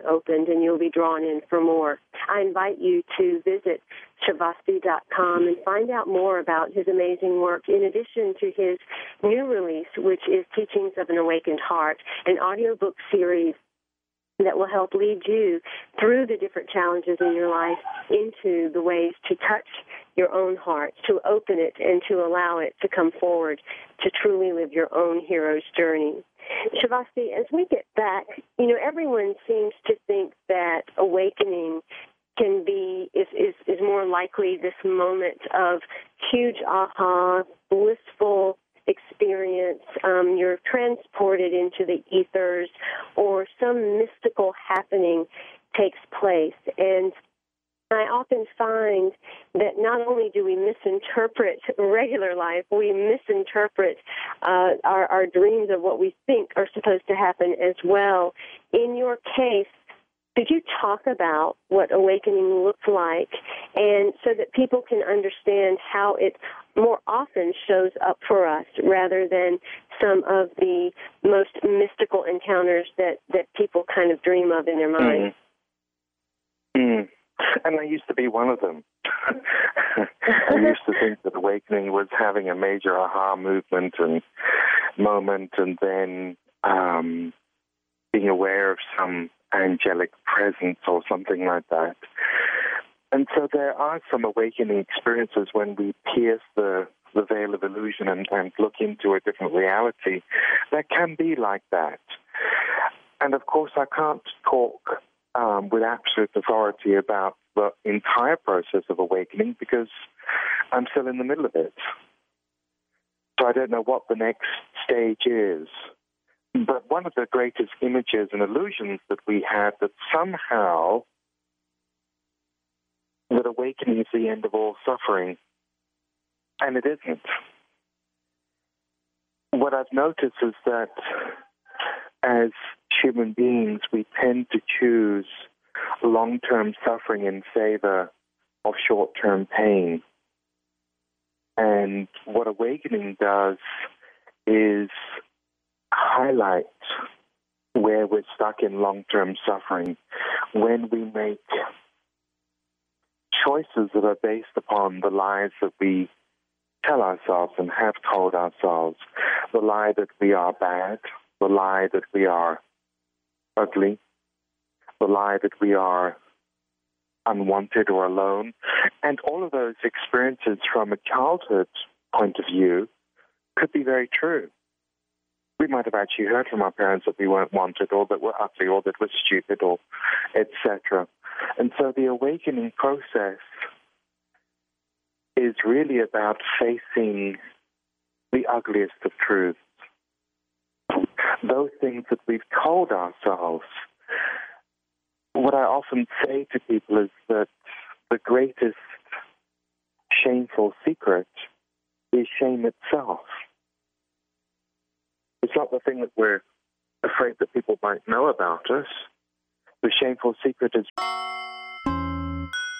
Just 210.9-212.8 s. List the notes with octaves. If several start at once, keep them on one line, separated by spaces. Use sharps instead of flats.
A#3 F#4 E6 C7
E2 C#4 C5
F#6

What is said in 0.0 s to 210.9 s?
opened and you'll be drawn in for more. I invite you to visit shavasti.com and find out more about his amazing work in addition to his new release, which is Teachings of an Awakened Heart, an audiobook series that will help lead you through the different challenges in your life into the ways to touch your own heart, to open it and to allow it to come forward to truly live your own hero's journey. Shavasti, as we get back, you know, everyone seems to think that awakening can be is, is is more likely this moment of huge aha, blissful experience. Um, you're transported into the ethers, or some mystical happening takes place, and I often find that not only do we misinterpret regular life, we misinterpret uh, our, our dreams of what we think are supposed to happen as well. In your case, could you talk about what awakening looks like and so that people can understand how it more often shows up for us rather than some of the most mystical encounters that, that people kind of dream of in their minds? Mm. Mm. And I used to be one of them. I used to think that awakening was having a major aha movement and moment and then um, being aware of some angelic presence or something like that. And so there are some awakening experiences when we pierce the, the veil of illusion and, and look into a different reality that can be like that. And of course, I can't talk um, with absolute authority about the entire process of awakening because I'm still in the middle of it. So I don't know what the next stage is. But one of the greatest images and illusions that we have that somehow that awakening is the end of all suffering. And it isn't. What I've noticed is that as human beings, we tend to choose long term suffering in favor of short term pain. And what awakening does is highlight where we're stuck in long term suffering when we make choices that are based upon the lies that we tell ourselves and have told ourselves. The lie that we are bad, the lie that we are ugly, the lie that we are unwanted or alone. And all of those experiences from a childhood point of view could be very true. We might have actually heard from our parents that we weren't wanted or that we're ugly or that we're stupid or etc. And so the awakening process is really about facing the ugliest of truths. Those things that we've told ourselves. What I often say to people is that the greatest shameful secret is shame itself. It's not the thing that we're afraid that people might know about us. The shameful secret is